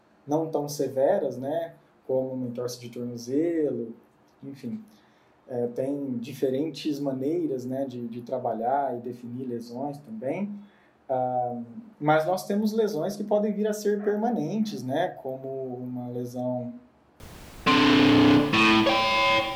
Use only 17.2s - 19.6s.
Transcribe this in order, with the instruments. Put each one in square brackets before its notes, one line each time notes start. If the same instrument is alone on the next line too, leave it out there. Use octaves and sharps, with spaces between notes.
[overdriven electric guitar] D3 C4
A2
C#5 G5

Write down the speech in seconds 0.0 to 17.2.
não tão severas, né? Como uma entorse de tornozelo, enfim é, tem diferentes maneiras né, de, de trabalhar e definir lesões também. Ah, mas nós temos lesões que podem vir a ser permanentes, né, como uma lesão